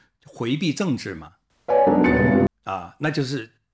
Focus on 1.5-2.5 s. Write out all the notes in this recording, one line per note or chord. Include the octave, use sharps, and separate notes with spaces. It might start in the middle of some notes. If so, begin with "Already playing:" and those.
B4 C#5 D5 G#5
F#3 B3 D4 D#4 A4
D#1 A6 C#7
C#3 G3 B3
G2 C3 G3 F4 G4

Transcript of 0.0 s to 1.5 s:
回避政治嘛？